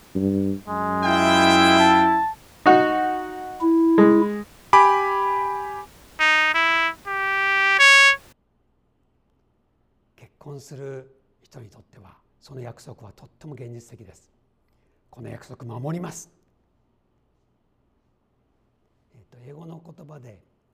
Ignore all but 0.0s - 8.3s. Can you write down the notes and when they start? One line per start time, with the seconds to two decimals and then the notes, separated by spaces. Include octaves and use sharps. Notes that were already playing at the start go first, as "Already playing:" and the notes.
0.15 G2
0.68 F#2 G#3
1.04 E4 F4 E5 G5
1.79 A5
2.66 D#4 F#4
3.61 E4
3.98 G#3
4.73 G4 G#5 B5 D6
6.20 D#4
6.54 E4
7.07 G4
7.79 C#5